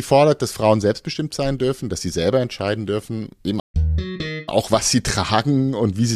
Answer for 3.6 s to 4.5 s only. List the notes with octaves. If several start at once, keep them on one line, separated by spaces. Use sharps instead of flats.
D#2
F#3
D#3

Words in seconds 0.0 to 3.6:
fordert, dass Frauen selbstbestimmt sein dürfen, dass sie selber entscheiden dürfen, eben